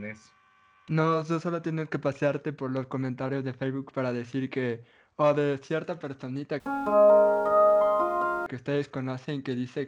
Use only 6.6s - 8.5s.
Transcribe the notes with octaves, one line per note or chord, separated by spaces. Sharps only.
C#4
G#3
A#4
D#5
C6
F4
F5